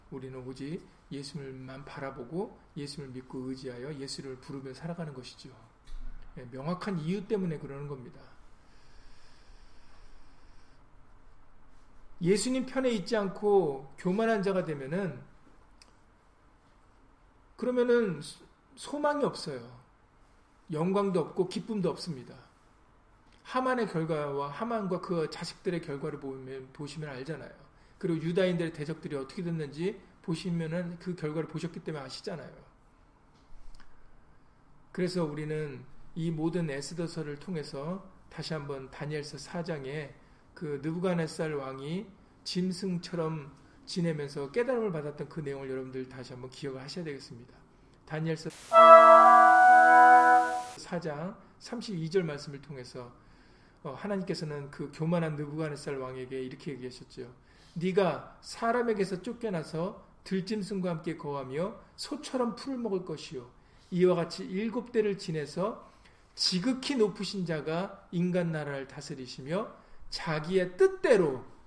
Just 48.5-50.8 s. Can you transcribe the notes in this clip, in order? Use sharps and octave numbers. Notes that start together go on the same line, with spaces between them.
A#3 E4 E5
F#5
B3 E4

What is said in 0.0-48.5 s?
우리는 오직 예수님만 바라보고 예수를 믿고 의지하여 예수를 부르며 살아가는 것이죠. 예, 명확한 이유 때문에 그러는 겁니다. 예수님 편에 있지 않고 교만한 자가 되면은 그러면은 소망이 없어요. 영광도 없고 기쁨도 없습니다. 하만의 결과와 하만과 그 자식들의 결과를 보면 보시면 알잖아요. 그리고 유다인들의 대적들이 어떻게 됐는지 보시면은 그 결과를 보셨기 때문에 아시잖아요. 그래서 우리는 이 모든 에스더서를 통해서 다시 한번 다니엘서 4장에 그 느부갓네살 왕이 짐승처럼 지내면서 깨달음을 받았던 그 내용을 여러분들 다시 한번 기억을 하셔야 되겠습니다. 다니엘서